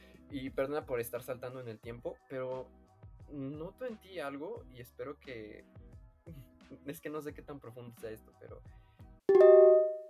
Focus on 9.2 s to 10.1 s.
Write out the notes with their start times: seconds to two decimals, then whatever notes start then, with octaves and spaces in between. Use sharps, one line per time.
9.29 G4
9.35 F#4
9.41 D#5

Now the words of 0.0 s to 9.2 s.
y perdona por estar saltando en el tiempo, pero noto en ti algo y espero que... Es que no sé qué tan profundo sea esto, pero